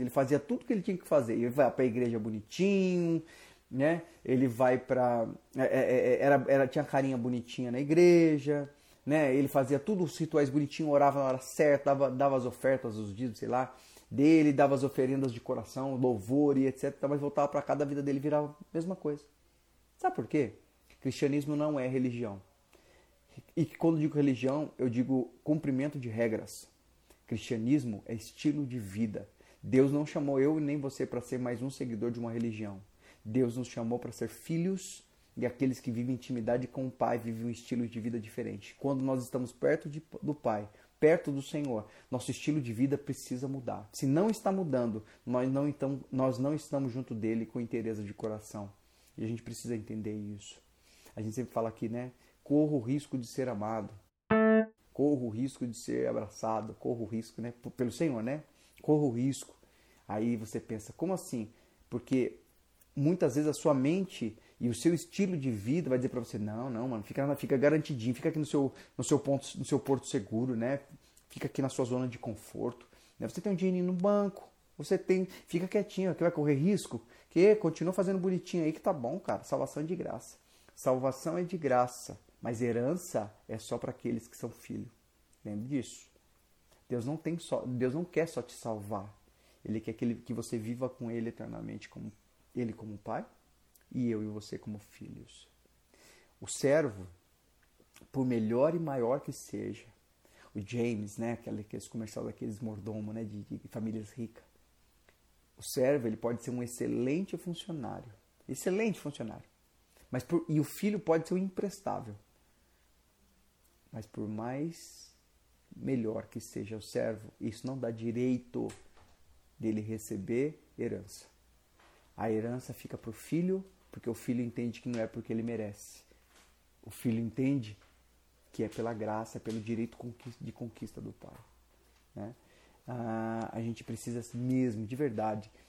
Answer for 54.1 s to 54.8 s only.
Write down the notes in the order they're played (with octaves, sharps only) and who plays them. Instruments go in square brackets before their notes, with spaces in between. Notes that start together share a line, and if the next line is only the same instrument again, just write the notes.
[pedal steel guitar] A3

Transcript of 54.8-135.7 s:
corro o risco de ser abraçado, corro o risco, né? Pelo Senhor, né? Corro o risco. Aí você pensa, como assim? Porque muitas vezes a sua mente e o seu estilo de vida vai dizer para você, não, não, mano, fica, fica garantidinho, fica aqui no seu, no seu ponto, no seu porto seguro, né? Fica aqui na sua zona de conforto. Né? Você tem um dinheirinho no banco, você tem, fica quietinho, que vai correr risco, que continua fazendo bonitinho aí que tá bom, cara. Salvação é de graça. Salvação é de graça, mas herança é só para aqueles que são filhos. Lembre disso. Deus não tem só, Deus não quer só te salvar. Ele quer que, ele, que você viva com ele eternamente como ele como pai e eu e você como filhos. O servo, por melhor e maior que seja, o James, né, aquele, aquele comercial daqueles mordomos, né, de, de famílias ricas. O servo ele pode ser um excelente funcionário, excelente funcionário, mas por, e o filho pode ser um imprestável. Mas por mais melhor que seja o servo, isso não dá direito dele receber herança. A herança fica para o filho, porque o filho entende que não é porque ele merece. O filho entende que é pela graça, pelo direito de conquista do pai. Né? Ah, a gente precisa mesmo, de verdade,